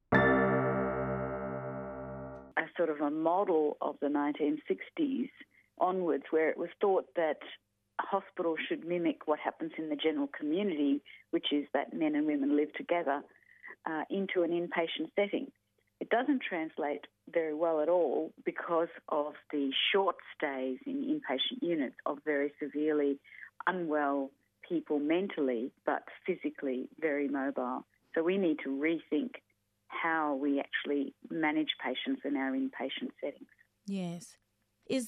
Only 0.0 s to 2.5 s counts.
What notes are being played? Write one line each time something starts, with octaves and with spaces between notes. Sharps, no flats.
C2 A6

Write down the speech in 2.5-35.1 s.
a sort of a model of the 1960s onwards, where it was thought that hospitals should mimic what happens in the general community, which is that men and women live together, uh, into an inpatient setting. It doesn't translate very well at all because of the short stays in inpatient units of very severely unwell people mentally, but physically very mobile. So we need to rethink how we actually manage patients in our inpatient settings. Yes. Is